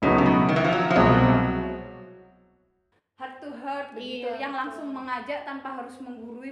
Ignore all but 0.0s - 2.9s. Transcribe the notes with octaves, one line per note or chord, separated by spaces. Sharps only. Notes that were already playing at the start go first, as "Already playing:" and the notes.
C#2 A2 C#3 F#3 B3 D#4
C3
B2
D#3
E3
F3
F#3
F3
C2 B2 F#3 G#3 C4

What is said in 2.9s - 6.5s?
heart to heart begitu, Iya, yang betul. langsung mengajak tanpa harus menggurui.